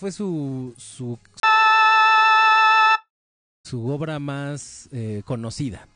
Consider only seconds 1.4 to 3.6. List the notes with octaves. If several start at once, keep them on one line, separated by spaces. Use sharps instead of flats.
A5 E6